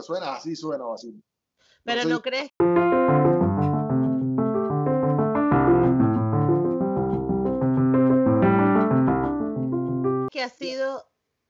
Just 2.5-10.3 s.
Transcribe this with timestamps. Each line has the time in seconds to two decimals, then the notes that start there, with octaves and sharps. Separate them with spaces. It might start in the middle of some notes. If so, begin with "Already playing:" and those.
2.60 F3
2.76 F4
2.92 C4
3.08 D3
3.25 F3
3.41 G2
3.57 D3
3.73 A3
3.90 C3
4.06 C3
4.21 C3
4.38 A3
4.54 G4
4.70 D3
4.86 C4
5.03 D3
5.18 A3
5.35 D4
5.51 C2
5.67 F3
5.83 C3
6.00 A2
6.16 A2
6.33 D3
6.49 F3
6.64 C4
6.80 G3
6.96 C2
7.13 C2
7.29 G3
7.45 C4
7.61 C3
7.77 C3
7.94 C4
8.10 C4
8.26 A2
8.42 G3
8.59 D4
8.75 A3
8.91 C3
9.08 C2
9.24 D4
9.40 A3
9.56 C3
9.72 F4
9.88 C3
10.04 G4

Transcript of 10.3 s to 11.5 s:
que ha sido,